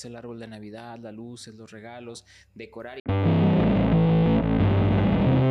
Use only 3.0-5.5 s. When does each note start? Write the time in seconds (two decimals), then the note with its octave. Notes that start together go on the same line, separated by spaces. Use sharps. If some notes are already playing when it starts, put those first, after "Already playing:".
3.09 G2
3.25 E3
3.42 G3
3.58 A1
3.75 A1
3.92 E3
4.09 A1
4.26 A1
4.42 A1
4.60 G2
4.76 A1
4.93 G3
5.10 E1
5.26 C3